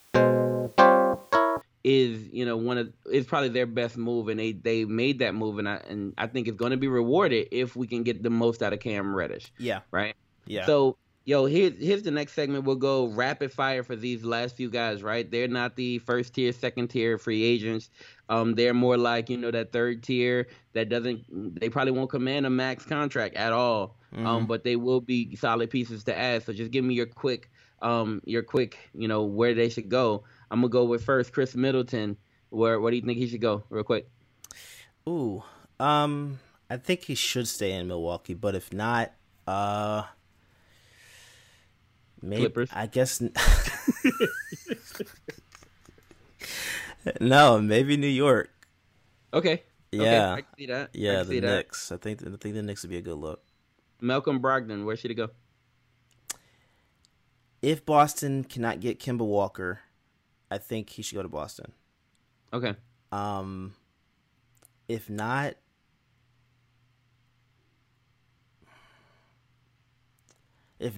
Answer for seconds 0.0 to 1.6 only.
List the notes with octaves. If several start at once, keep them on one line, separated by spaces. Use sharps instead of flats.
B2 G#3 C5
G3 C4 F4 G4 C5 C#5
E4 A#4 C#5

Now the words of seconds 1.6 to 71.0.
is you know one of is probably their best move, and they they made that move, and I and I think it's going to be rewarded if we can get the most out of Cam Reddish, yeah, right? yeah. So, yo, here's here's the next segment. We'll go rapid fire for these last few guys, right? They're not the first tier, second tier free agents. Um, they're more like you know that third tier that doesn't. They probably won't command a max contract at all. Um, but they will be solid pieces to add. So just give me your quick, um, your quick, you know, where they should go. I'm gonna go with first Khris Middleton. Where where do you think he should go, real quick? Ooh, um, I think he should stay in Milwaukee, but if not, uh, maybe Clippers? I guess. no, maybe New York. Okay. Okay, Yeah. I can see that. I Yeah, can the see that. Knicks. I think I think the Knicks would be a good look. Malcolm Brogdon, where should he go? If Boston cannot get Kemba Walker, I think he should go to Boston. Okay. Um, if not, if